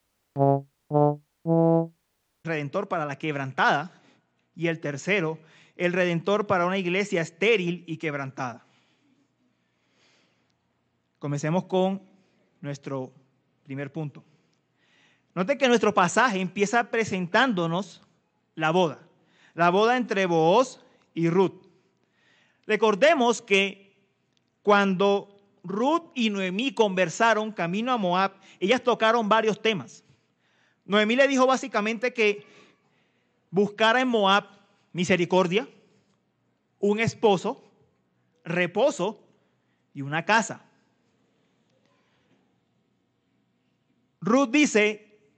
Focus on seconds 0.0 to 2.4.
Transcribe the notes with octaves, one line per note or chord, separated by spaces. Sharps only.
C#3
D3
E3